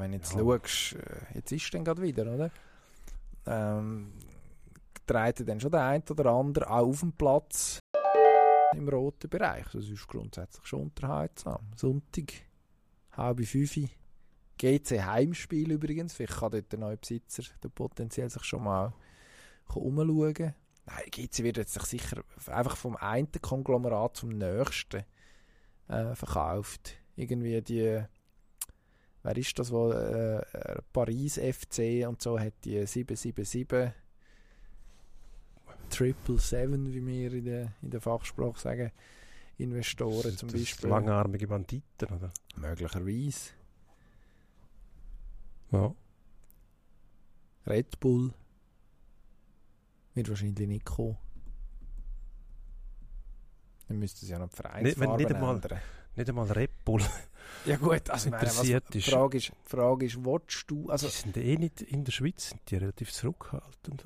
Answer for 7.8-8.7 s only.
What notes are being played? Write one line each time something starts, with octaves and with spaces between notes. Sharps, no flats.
D5
G5
A4
F#5
D5